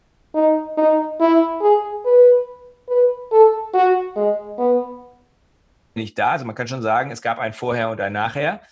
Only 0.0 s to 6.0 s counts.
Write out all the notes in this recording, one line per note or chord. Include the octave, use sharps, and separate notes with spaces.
D#4
D#4
E4
G#4
B4
B4
A4
F#4
G#3
B3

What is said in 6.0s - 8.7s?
nicht da. Also man kann schon sagen, es gab ein Vorher und ein Nachher.